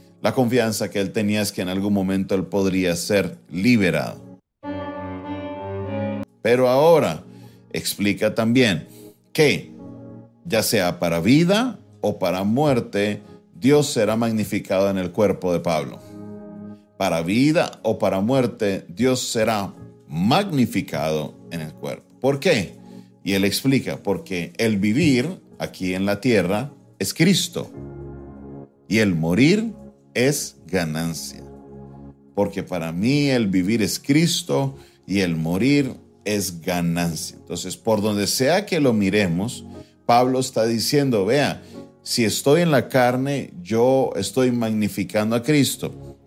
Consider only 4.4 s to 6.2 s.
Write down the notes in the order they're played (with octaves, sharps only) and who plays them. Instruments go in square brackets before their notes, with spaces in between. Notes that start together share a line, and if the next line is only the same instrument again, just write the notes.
[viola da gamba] F#2 [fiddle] D4
[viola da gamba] F#2
[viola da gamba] F#2 [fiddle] D4
[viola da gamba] G2
[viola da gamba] G#2 [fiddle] C#4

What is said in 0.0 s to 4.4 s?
La confianza que él tenía es que en algún momento él podría ser liberado.